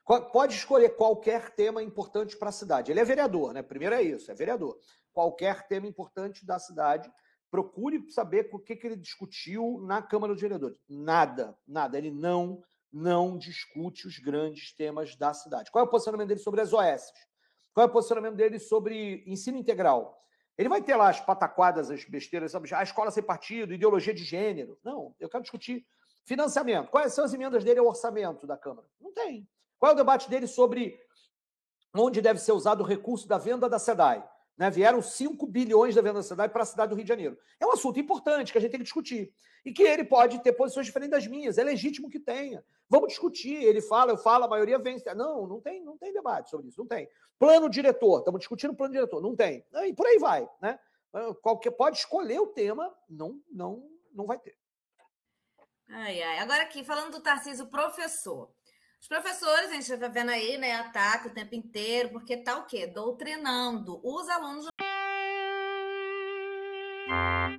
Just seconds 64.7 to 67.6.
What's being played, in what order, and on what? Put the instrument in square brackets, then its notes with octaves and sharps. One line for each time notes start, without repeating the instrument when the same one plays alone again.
[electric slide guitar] G4
[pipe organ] F2 C6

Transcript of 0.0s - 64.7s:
Pode escolher qualquer tema importante para a cidade. Ele é vereador, né? Primeiro é isso, é vereador. Qualquer tema importante da cidade, procure saber o que, que ele discutiu na Câmara dos Vereadores. Nada, nada. Ele não, não discute os grandes temas da cidade. Qual é o posicionamento dele sobre as OS? Qual é o posicionamento dele sobre ensino integral? Ele vai ter lá as pataquadas, as besteiras, sabe? a escola sem partido, ideologia de gênero. Não, eu quero discutir Financiamento. Quais são as emendas dele ao orçamento da Câmara? Não tem. Qual é o debate dele sobre onde deve ser usado o recurso da venda da SEDAI? Né? Vieram 5 bilhões da venda da SEDAI para a cidade do Rio de Janeiro. É um assunto importante que a gente tem que discutir. E que ele pode ter posições diferentes das minhas. É legítimo que tenha. Vamos discutir. Ele fala, eu falo, a maioria vence. Não, não tem, não tem debate sobre isso. Não tem. Plano diretor. Estamos discutindo plano diretor. Não tem. E por aí vai. Né? Qualquer, pode escolher o tema, não, não, não vai ter. Ai, ai. Agora aqui, falando do Tarcísio professor. Os professores, a gente está vendo aí, né, ataque o tempo inteiro, porque tá o quê? Doutrinando os alunos Sim.